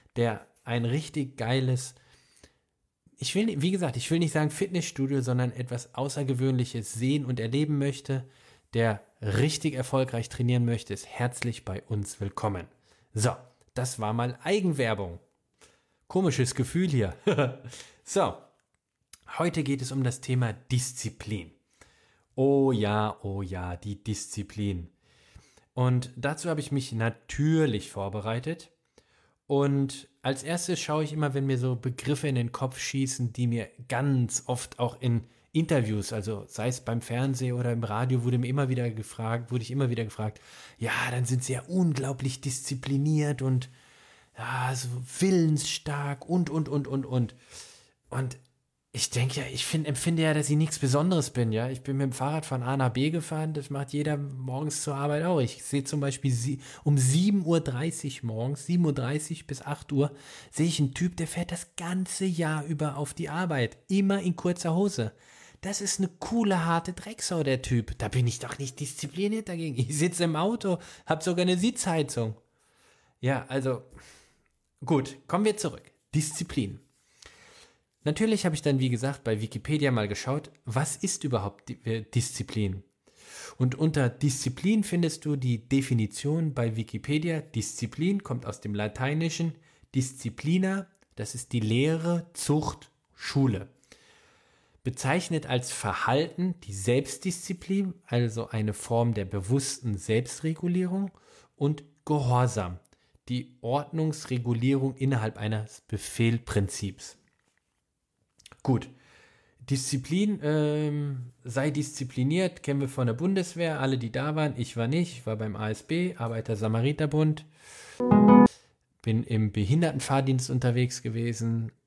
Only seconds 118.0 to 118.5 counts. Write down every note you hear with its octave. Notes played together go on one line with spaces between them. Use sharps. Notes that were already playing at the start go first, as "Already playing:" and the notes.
Already playing: B3 F#4
G#3
B3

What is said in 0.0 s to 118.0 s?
der ein richtig geiles, ich will, wie gesagt, ich will nicht sagen Fitnessstudio, sondern etwas Außergewöhnliches sehen und erleben möchte, der richtig erfolgreich trainieren möchte, ist herzlich bei uns willkommen. So, das war mal Eigenwerbung. Komisches Gefühl hier. so, Heute geht es um das Thema Disziplin. Oh ja, oh ja, die Disziplin. Und dazu habe ich mich natürlich vorbereitet. Und als erstes schaue ich immer, wenn mir so Begriffe in den Kopf schießen, die mir ganz oft auch in Interviews, also sei es beim Fernsehen oder im Radio, wurde mir immer wieder gefragt, wurde ich immer wieder gefragt, ja, dann sind sie ja unglaublich diszipliniert und ja, so willensstark und, und, und, und, und. Und ich denke ja, ich find, empfinde ja, dass ich nichts Besonderes bin, ja. Ich bin mit dem Fahrrad von A nach B gefahren, das macht jeder morgens zur Arbeit auch. Ich sehe zum Beispiel sie, um 7.30 Uhr morgens, 7.30 Uhr bis 8 Uhr, sehe ich einen Typ, der fährt das ganze Jahr über auf die Arbeit. Immer in kurzer Hose. Das ist eine coole, harte Drecksau, der Typ. Da bin ich doch nicht diszipliniert dagegen. Ich sitze im Auto, hab sogar eine Sitzheizung. Ja, also, gut, kommen wir zurück. Disziplin. Natürlich habe ich dann, wie gesagt, bei Wikipedia mal geschaut, was ist überhaupt äh, Disziplin? Und unter Disziplin findest du die Definition bei Wikipedia. Disziplin kommt aus dem Lateinischen Disciplina, das ist die Lehre, Zucht, Schule. Bezeichnet als Verhalten die Selbstdisziplin, also eine Form der bewussten Selbstregulierung und Gehorsam, die Ordnungsregulierung innerhalb eines Befehlprinzips. Gut. Disziplin, ähm, sei diszipliniert, kennen wir von der Bundeswehr, alle, die da waren. Ich war nicht, war beim ASB, Arbeiter-Samariter-Bund,